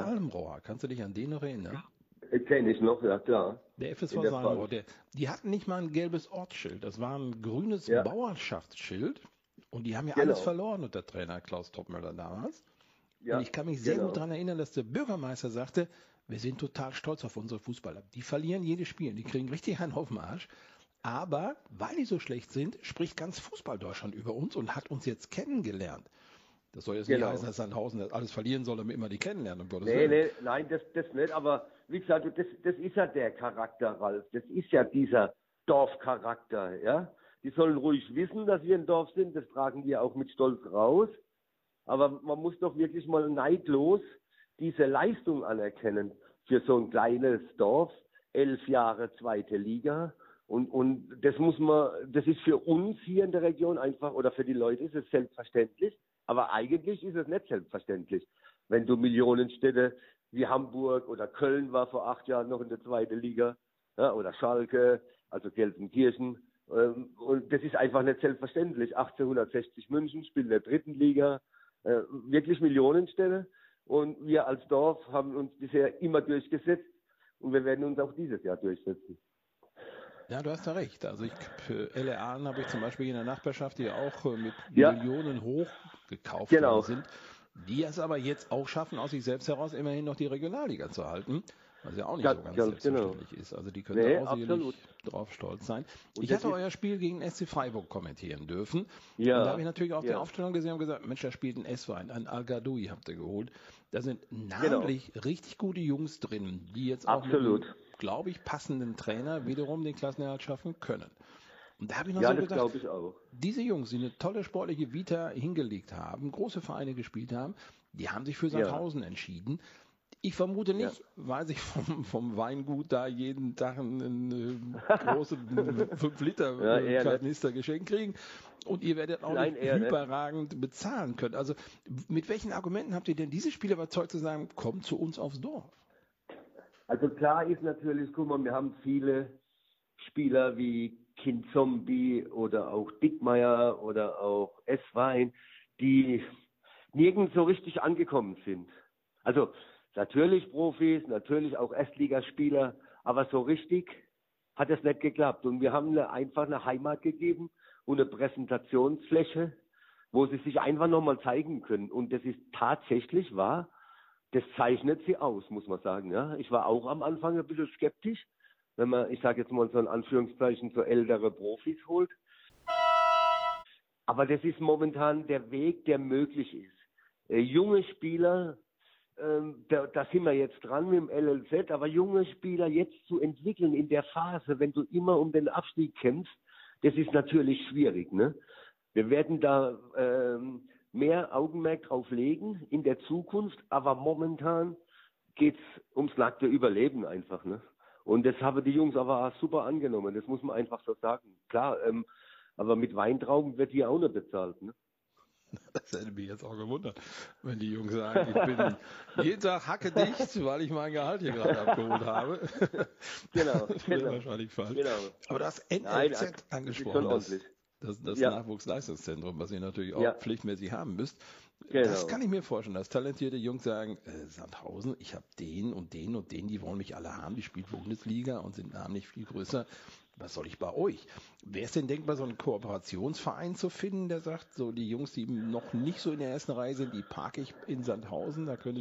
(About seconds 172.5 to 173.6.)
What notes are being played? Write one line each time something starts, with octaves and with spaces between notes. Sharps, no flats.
E5 F5 B5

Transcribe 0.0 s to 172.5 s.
Salmrohr. Kannst du dich an den noch erinnern? Kenne ich noch, ja klar. Der FSV der Salmrohr, der, die hatten nicht mal ein gelbes Ortsschild. Das war ein grünes Ja. Bauerschaftsschild. Und die haben ja Genau. alles verloren unter Trainer Klaus Toppmöller damals. Ja, und ich kann mich sehr genau. gut daran erinnern, dass der Bürgermeister sagte, wir sind total stolz auf unsere Fußballer. Die verlieren jedes Spiel, die kriegen richtig einen auf den Arsch. Aber weil die so schlecht sind, spricht ganz Fußball Deutschland über uns und hat uns jetzt kennengelernt. Das soll jetzt nicht Genau. heißen, dass Sandhausen das alles verlieren soll, damit man die kennenlernen. Um Nee, nee, nein, das, das nicht. Aber wie gesagt, das, das ist ja der Charakter, Ralf. Das ist ja dieser Dorfcharakter, ja. Die sollen ruhig wissen, dass wir ein Dorf sind. Das tragen wir auch mit Stolz raus. Aber man muss doch wirklich mal neidlos diese Leistung anerkennen für so ein kleines Dorf. Elf Jahre zweite Liga. Und, und das muss man, das ist für uns hier in der Region einfach, oder für die Leute ist es selbstverständlich, aber eigentlich ist es nicht selbstverständlich. Wenn du Millionenstädte wie Hamburg oder Köln war vor acht Jahren noch in der zweiten Liga, ja, oder Schalke, also Gelsenkirchen, ähm, und das ist einfach nicht selbstverständlich. 1860 München spielt in der dritten Liga, äh, wirklich Millionenstädte. Und wir als Dorf haben uns bisher immer durchgesetzt und wir werden uns auch dieses Jahr durchsetzen. Ja, du hast ja recht. Also ich für LA habe ich zum Beispiel in der Nachbarschaft, die auch äh, mit ja. Millionen hoch gekauft genau. sind, die es aber jetzt auch schaffen, aus sich selbst heraus immerhin noch die Regionalliga zu halten. Was ja auch nicht ja, so ganz, ganz genau. selbstverständlich genau. ist. Also die können nee, auch sicherlich drauf stolz sein. Und ich hatte euer Spiel gegen SC Freiburg kommentieren dürfen. Ja. Und da habe ich natürlich auch ja. die Aufstellung gesehen und gesagt, Mensch, da spielt ein S-Wein, ein Al-Gadoui habt ihr geholt. Da sind namentlich genau. richtig gute Jungs drin, die jetzt auch Absolut. mit glaube ich, passenden Trainer wiederum den Klassenerhalt schaffen können. Und da habe ich noch ja, so gedacht, diese Jungs, die eine tolle sportliche Vita hingelegt haben, große Vereine gespielt haben, die haben sich für Sandhausen ja. entschieden. Ich vermute nicht, ja. weil sie vom, vom Weingut da jeden Tag einen äh, großen 5-Liter-Kanister ja, geschenkt kriegen und ihr werdet auch Nein, nicht überragend nicht. bezahlen können. Also mit welchen Argumenten habt ihr denn diese Spieler überzeugt zu sagen, kommt zu uns aufs Dorf? Also klar ist natürlich, guck mal, wir haben viele Spieler wie Kind Zombie oder auch Dickmeier oder auch S-Wein, die nirgends so richtig angekommen sind. Also natürlich Profis, natürlich auch Erstligaspieler, aber so richtig hat es nicht geklappt. Und wir haben einfach eine Heimat gegeben und eine Präsentationsfläche, wo sie sich einfach nochmal zeigen können. Und das ist tatsächlich wahr. Das zeichnet sie aus, muss man sagen. Ja. Ich war auch am Anfang ein bisschen skeptisch, wenn man, ich sage jetzt mal so in Anführungszeichen, so ältere Profis holt.